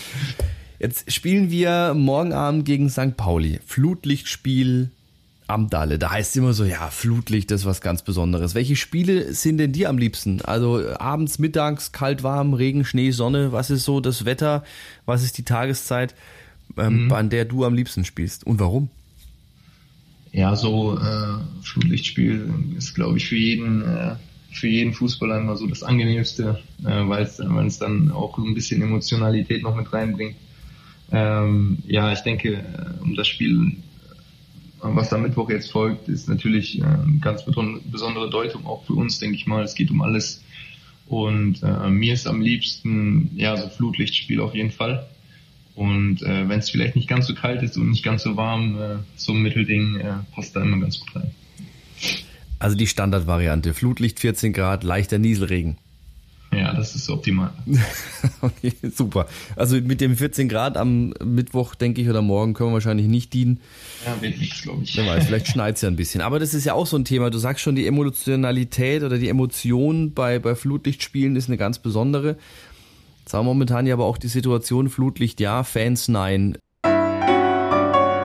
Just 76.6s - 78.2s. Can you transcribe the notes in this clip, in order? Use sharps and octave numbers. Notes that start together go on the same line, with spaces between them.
G2 E4 E5
G5
C#4 F#4 F#5
G2 D5 D6
C#5 C#6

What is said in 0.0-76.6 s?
Jetzt spielen wir morgen Abend gegen St. Pauli. Flutlichtspiel am Dalle. Da heißt es immer so, ja, Flutlicht ist was ganz Besonderes. Welche Spiele sind denn dir am liebsten? Also abends, mittags, kalt, warm, Regen, Schnee, Sonne. Was ist so das Wetter? Was ist die Tageszeit, ähm, mhm. an der du am liebsten spielst? Und warum? Ja, so äh, Flutlichtspiel ist, glaube ich, für jeden, äh, für jeden Fußballer immer so das angenehmste, äh, weil es dann auch ein bisschen Emotionalität noch mit reinbringt. Ähm, ja, ich denke, äh, um das Spiel, was am Mittwoch jetzt folgt, ist natürlich äh, ganz besondere Deutung auch für uns, denke ich mal. Es geht um alles. Und äh, mir ist am liebsten, ja, so Flutlichtspiel auf jeden Fall. Und äh, wenn es vielleicht nicht ganz so kalt ist und nicht ganz so warm, äh, so ein Mittelding äh, passt da immer ganz gut rein. Also die Standardvariante, Flutlicht 14 Grad, leichter Nieselregen. Ja, das ist optimal. okay, super. Also mit dem 14 Grad am Mittwoch, denke ich, oder morgen können wir wahrscheinlich nicht dienen. Ja, wird nichts, glaube ich. Wer weiß, vielleicht schneit es ja ein bisschen. Aber das ist ja auch so ein Thema. Du sagst schon, die Emotionalität oder die Emotion bei, bei Flutlichtspielen ist eine ganz besondere. Jetzt haben wir momentan ja aber auch die Situation, Flutlicht ja, Fans nein.